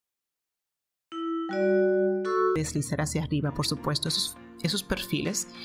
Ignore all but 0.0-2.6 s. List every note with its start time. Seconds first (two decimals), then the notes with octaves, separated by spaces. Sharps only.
1.12 E4
1.49 G3 F#4 D5
2.25 F#4 A4 C#6 E6